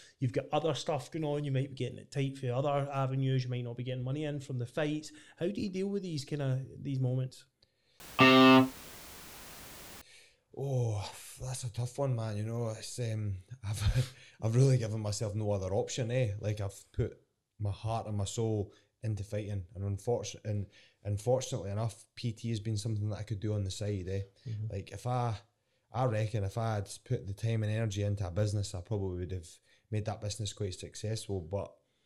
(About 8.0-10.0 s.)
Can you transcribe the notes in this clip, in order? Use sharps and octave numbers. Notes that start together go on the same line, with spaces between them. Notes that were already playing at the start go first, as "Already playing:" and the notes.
C3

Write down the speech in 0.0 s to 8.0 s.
You've got other stuff going on. You might be getting it tight for other avenues. You might not be getting money in from the fights. How do you deal with these kind of these moments?